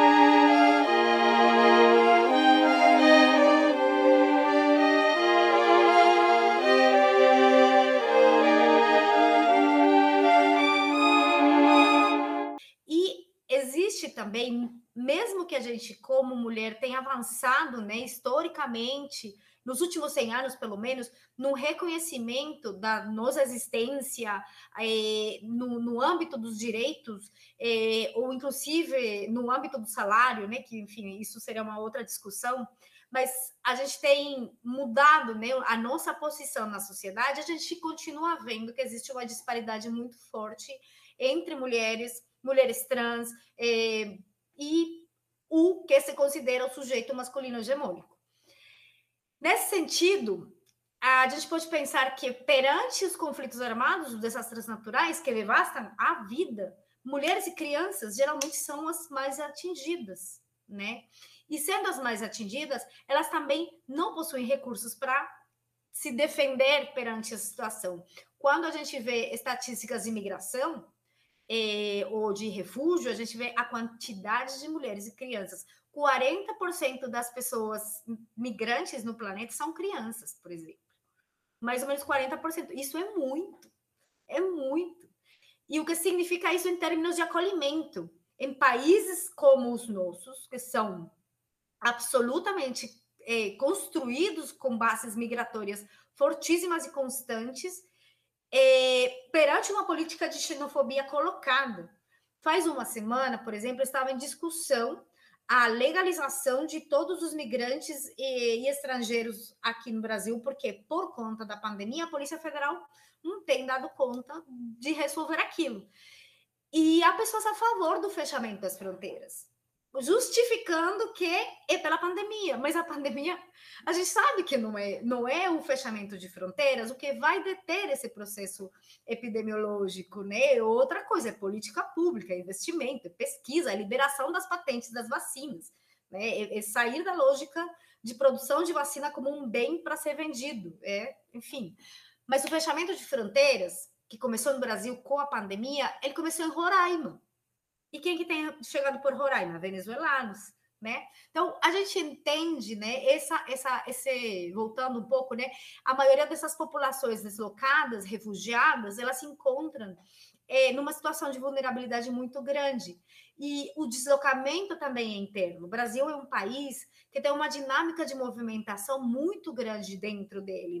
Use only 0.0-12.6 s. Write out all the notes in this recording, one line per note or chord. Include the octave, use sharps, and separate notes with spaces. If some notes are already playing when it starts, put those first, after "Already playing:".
Already playing: D4 G#4 A#5
F5
A#3 F4 G#4 D#5
D#5
F5
C4 D#4 G#4 G5
F5
D#5
D5
D4 G4 C5
D5
D#5
A#3 F4 G#4
D5
F5
F5
C4 G4 D#5
D5
A#3 D#4 G#4 C5
D5
D#5
F5
D4 G4
G5
F5
D6
D4 F4 G#4 D#6
D#6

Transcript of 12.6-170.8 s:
E existe também, mesmo que a gente, como mulher, tenha avançado né, historicamente nos últimos 100 anos, pelo menos, no reconhecimento da nossa existência é, no, no, âmbito dos direitos, é, ou inclusive no âmbito do salário, né? Que, enfim, isso seria uma outra discussão, mas a gente tem mudado né, a nossa posição na sociedade, a gente continua vendo que existe uma disparidade muito forte entre mulheres, mulheres trans, é, e o que se considera o sujeito masculino hegemônico. Nesse sentido, a gente pode pensar que perante os conflitos armados, os desastres naturais que devastam a vida, mulheres e crianças geralmente são as mais atingidas, né? E sendo as mais atingidas, elas também não possuem recursos para se defender perante a situação. Quando a gente vê estatísticas de imigração eh, ou de refúgio, a gente vê a quantidade de mulheres e crianças 40% das pessoas migrantes no planeta são crianças, por exemplo. Mais ou menos 40%. Isso é muito. É muito. E o que significa isso em termos de acolhimento? Em países como os nossos, que são absolutamente é, construídos com bases migratórias fortíssimas e constantes, é, perante uma política de xenofobia colocada. Faz uma semana, por exemplo, estava em discussão a legalização de todos os migrantes e, e, estrangeiros aqui no Brasil, porque por conta da pandemia a Polícia Federal não tem dado conta de resolver aquilo. E há pessoas a favor do fechamento das fronteiras justificando que é pela pandemia, mas a pandemia, a gente sabe que não é, não é o fechamento de fronteiras o que vai deter esse processo epidemiológico, né? Outra coisa é política pública, é investimento, é pesquisa, é liberação das patentes das vacinas, né? É, é sair da lógica de produção de vacina como um bem para ser vendido, é, enfim. Mas o fechamento de fronteiras, que começou no Brasil com a pandemia, ele começou em Roraima. E quem que tem chegado por Roraima? Venezuelanos, né? Então a gente entende, né? Essa, essa, esse voltando um pouco, né? A maioria dessas populações deslocadas, refugiadas, elas se encontram é, numa situação de vulnerabilidade muito grande. E o deslocamento também é interno. O Brasil é um país que tem uma dinâmica de movimentação muito grande dentro dele,